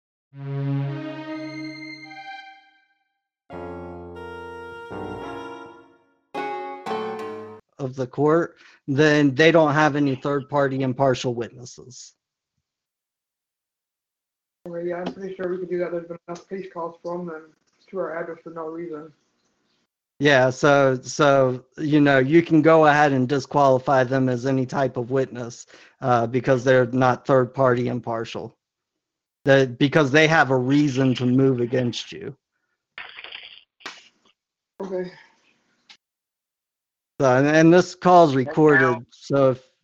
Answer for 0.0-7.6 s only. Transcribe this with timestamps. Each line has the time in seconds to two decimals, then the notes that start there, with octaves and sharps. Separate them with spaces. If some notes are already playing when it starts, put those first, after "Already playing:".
0.31 C#3
0.80 D#4
1.25 C7
2.02 G5
3.50 F2 C#4 F5
4.16 A#4
4.91 B1 G2
5.22 C#4 E4 F4
6.34 C#4 F#4 G#4 C#5
6.86 A#2 F#3 A3 A4 G5
7.19 G#2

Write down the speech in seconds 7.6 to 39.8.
of the court, then they don't have any third party impartial witnesses. Yeah, I'm pretty sure we could do that. There's been enough police calls from them to our address for no reason. Yeah, so so you know you can go ahead and disqualify them as any type of witness uh, because they're not third party impartial. That because they have a reason to move against you. Okay. So, and, and this call's recorded, so if